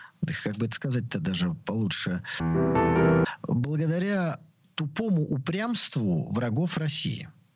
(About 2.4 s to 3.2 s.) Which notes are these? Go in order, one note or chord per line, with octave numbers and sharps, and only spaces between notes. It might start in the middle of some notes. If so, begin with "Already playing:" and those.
Already playing: E2
C3 E3 G3
E2 A4
C3 E3 G3 A#4